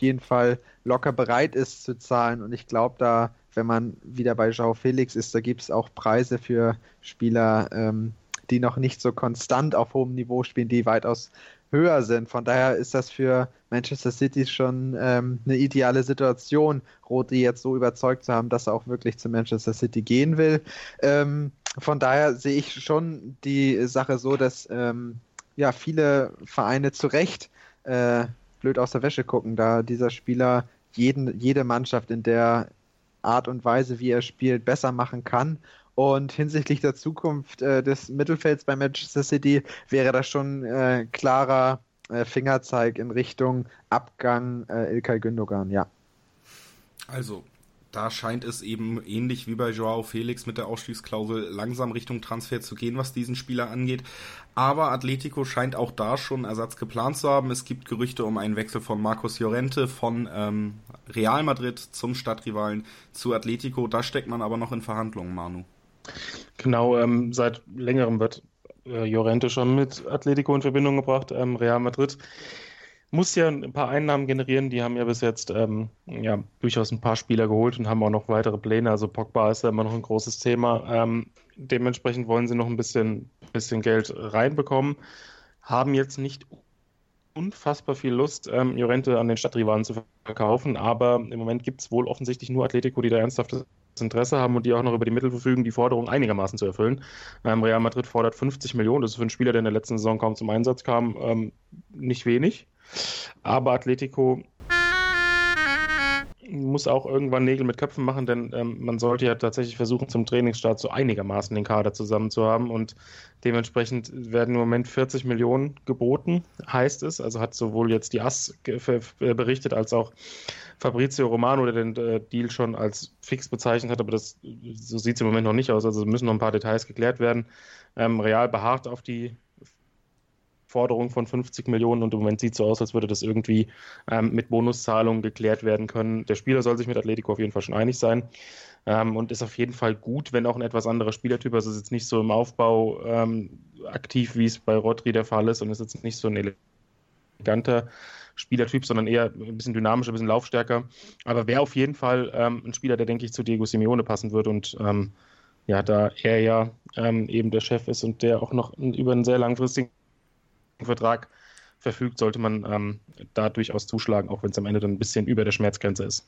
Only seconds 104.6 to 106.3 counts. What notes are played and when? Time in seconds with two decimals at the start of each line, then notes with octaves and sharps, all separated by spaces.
104.70 F4
104.92 F#4
105.13 F4
105.56 D#4
105.67 C#4
105.76 D#4
105.87 D#4
105.98 C#4